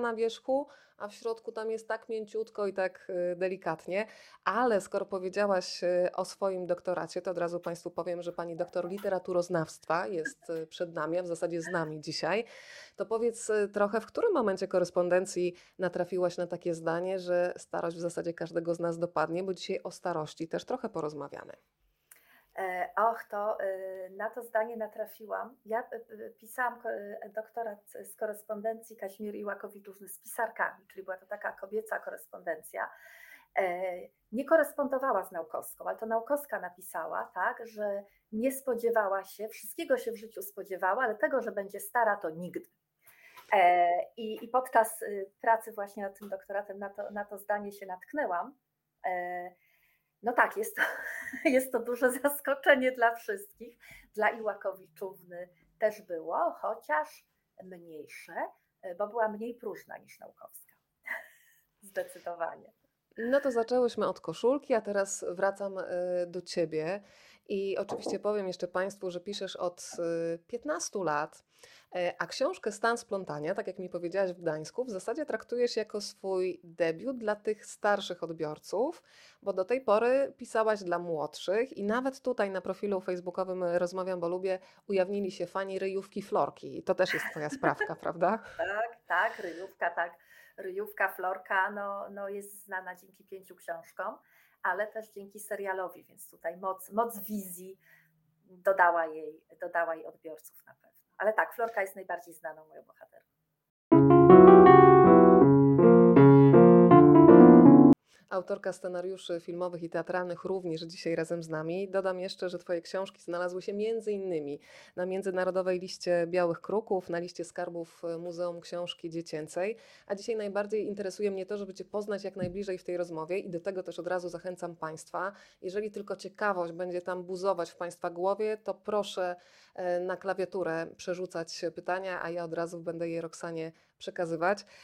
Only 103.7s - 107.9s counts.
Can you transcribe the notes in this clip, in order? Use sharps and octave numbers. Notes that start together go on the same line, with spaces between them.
C#3 E4
F4
F#3 B3 E4 F#4
G4
C#3 F#4
F#3 B3 E4
C#3
F3 A#3
C#3
F3 A#3
D3 F4
E4
F3 A#3 D4
B3
D3 C#4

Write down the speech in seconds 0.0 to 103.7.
na wierzchu, a w środku tam jest tak mięciutko i tak y, delikatnie. Ale skoro powiedziałaś y, o swoim doktoracie, to od razu Państwu powiem, że pani doktor literaturoznawstwa jest y, przed nami, a w zasadzie z nami dzisiaj. To powiedz trochę, w którym momencie korespondencji natrafiłaś na takie zdanie, że starość w zasadzie każdego z nas dopadnie, bo dzisiaj o starości też trochę porozmawiamy. E, och, to e, na to zdanie natrafiłam. Ja e, pisałam doktorat z korespondencji Kaźmiery Iłakowiczów z pisarkami, czyli była to taka kobieca korespondencja. Nie korespondowała z naukowską, ale to naukowska napisała, tak, że nie spodziewała się, wszystkiego się w życiu spodziewała, ale tego, że będzie stara, to nigdy. I, i podczas pracy właśnie nad tym doktoratem na to, na to zdanie się natknęłam. No tak, jest to, jest to duże zaskoczenie dla wszystkich. Dla Iłakowiczówny też było, chociaż mniejsze, bo była mniej próżna niż naukowska. Zdecydowanie. No to zaczęłyśmy od koszulki, a teraz wracam e, do ciebie. I oczywiście powiem jeszcze Państwu, że piszesz od 15 e, lat, e, a książkę Stan Splątania, tak jak mi powiedziałaś w Gdańsku, w zasadzie traktujesz jako swój debiut dla tych starszych odbiorców, bo do tej pory pisałaś dla młodszych i nawet tutaj na profilu facebookowym Rozmawiam, bo lubię, ujawnili się fani ryjówki Florki. To też jest Twoja sprawka, prawda? Tak, tak, ryjówka, tak ryjówka Florka no, no jest znana dzięki pięciu książkom, ale też dzięki serialowi, więc tutaj moc, moc wizji dodała jej, dodała jej odbiorców na pewno. Ale tak, Florka jest najbardziej znaną moją bohaterką.